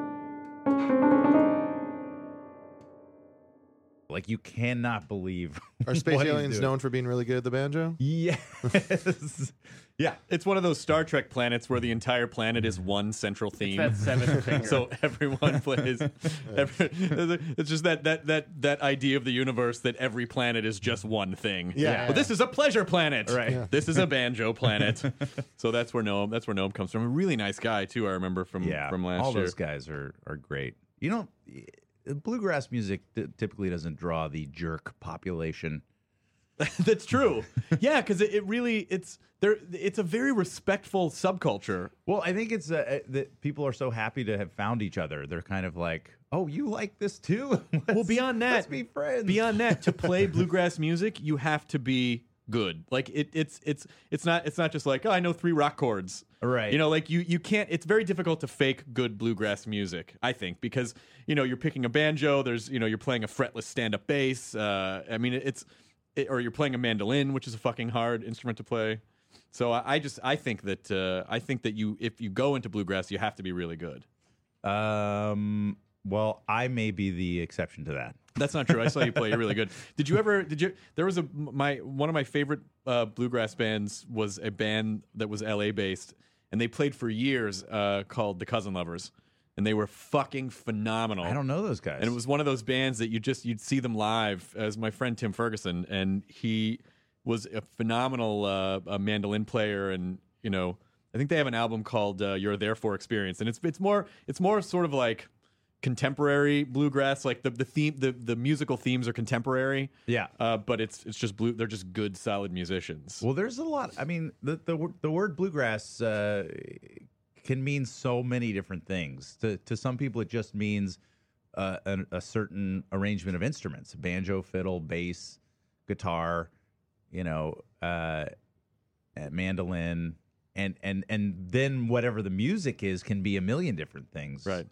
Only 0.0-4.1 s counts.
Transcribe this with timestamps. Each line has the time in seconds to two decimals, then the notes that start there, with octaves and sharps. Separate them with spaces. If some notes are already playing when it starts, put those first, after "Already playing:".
Already playing: D4
0.66 C#4
0.89 C4
1.02 D4
1.11 C#4
1.24 D4
1.34 D#4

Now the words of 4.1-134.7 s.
Like you cannot believe Are space what he's aliens doing. known for being really good at the banjo? Yes. yeah. It's one of those Star Trek planets where the entire planet is one central theme. that seventh finger. so everyone plays. Every, it's just that that that that idea of the universe that every planet is just one thing. Yeah. But this is a pleasure planet. Right. Yeah. This is a banjo planet. so that's where Noam. That's where Noam comes from. A really nice guy too. I remember from Yeah. from last All year. All those guys are are great. You know, bluegrass music typically doesn't draw the jerk population. That's true. yeah, because it, it really it's there. It's a very respectful subculture. Well, I think it's uh, that people are so happy to have found each other. They're kind of like, "Oh, you like this too?" Well, beyond that, let's be friends. Beyond that, to play bluegrass music, you have to be good. Like it, it's it's it's not it's not just like oh, I know three rock chords. Right. You know, like you you can't. It's very difficult to fake good bluegrass music. I think because you know you're picking a banjo. There's you know you're playing a fretless stand up bass. Uh, I mean it's it, or you're playing a mandolin, which is a fucking hard instrument to play. So I, I just I think that uh, I think that you if you go into bluegrass, you have to be really good. Um. Well, I may be the exception to that. That's not true. I saw you play. You're really good. Did you ever? Did you? There was a my one of my favorite uh, bluegrass bands was a band that was L.A. based, and they played for years uh, called the Cousin Lovers, and they were fucking phenomenal. I don't know those guys. And it was one of those bands that you just you'd see them live. As my friend Tim Ferguson, and he was a phenomenal uh, a mandolin player, and you know. I think they have an album called uh, "You're There for Experience," and it's it's more it's more sort of like contemporary bluegrass. Like the the theme the, the musical themes are contemporary. Yeah. uh, but it's it's just blue. They're just good, solid musicians. Well, there's a lot. I mean, the the, the word bluegrass uh, can mean so many different things. To to some people, it just means uh, an, a certain arrangement of instruments: banjo, fiddle, bass, guitar, you know, uh, uh, mandolin. And, and and then whatever the music is can be a million different things, Right.